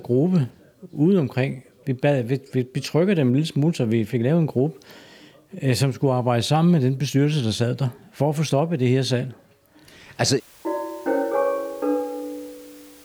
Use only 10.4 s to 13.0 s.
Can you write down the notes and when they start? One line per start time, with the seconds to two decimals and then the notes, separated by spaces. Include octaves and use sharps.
10.65 E4 F#4 D5
11.06 C#4 E4 A#4 C5 C#5 G5
11.31 G#4 B4 C#5 G#5 C#6
11.82 D4 A4 B4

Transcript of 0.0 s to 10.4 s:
gruppe ude omkring vi, bad, vi, vi, vi trykker dem en lille smule, så vi fik lavet en gruppe, øh, som skulle arbejde sammen med den bestyrelse, der sad der, for at få stoppet det her salg. Altså,